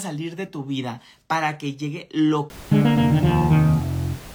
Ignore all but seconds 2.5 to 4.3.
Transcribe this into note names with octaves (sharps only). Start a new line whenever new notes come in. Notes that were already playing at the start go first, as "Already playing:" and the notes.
D3 G#3
A#3
F1 A#3
D#3
D#2 F3
F1 D#3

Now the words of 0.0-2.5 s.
salir de tu vida para que llegue lo